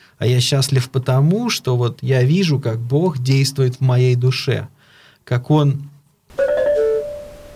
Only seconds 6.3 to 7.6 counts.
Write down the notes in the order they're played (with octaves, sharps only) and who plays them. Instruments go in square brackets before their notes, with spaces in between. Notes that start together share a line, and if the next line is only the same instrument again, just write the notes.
[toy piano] C5 [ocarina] C#5
[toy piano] D5
[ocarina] C5 [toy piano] D#5
[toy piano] D5
[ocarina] A4